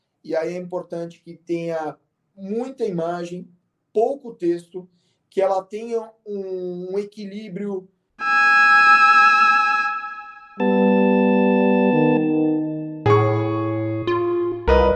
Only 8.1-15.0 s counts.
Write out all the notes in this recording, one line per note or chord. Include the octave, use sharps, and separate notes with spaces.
G#5 E6
G3 B3 A5
D#3
A2 G#4 C#6
F4
C2 A#4 B4 D#5